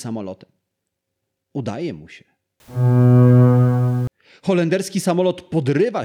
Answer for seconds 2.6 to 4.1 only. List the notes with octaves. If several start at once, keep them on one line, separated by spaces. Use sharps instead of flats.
B2